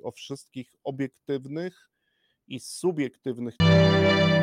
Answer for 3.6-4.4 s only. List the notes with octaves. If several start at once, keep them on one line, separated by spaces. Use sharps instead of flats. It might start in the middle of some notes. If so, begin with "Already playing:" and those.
Already playing: G2 E3 G3 D5
D5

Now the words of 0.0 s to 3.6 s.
o wszystkich obiektywnych i subiektywnych